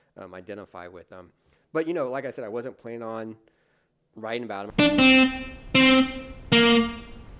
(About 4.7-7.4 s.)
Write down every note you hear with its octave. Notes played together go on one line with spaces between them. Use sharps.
D4
C4
C4
A#3